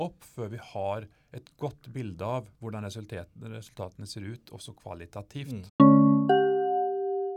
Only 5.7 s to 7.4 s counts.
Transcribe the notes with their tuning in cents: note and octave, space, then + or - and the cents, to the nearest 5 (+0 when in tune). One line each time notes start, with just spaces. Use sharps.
D3 +0 A3 -35 C#4 +0
G4 +0 F#5 -35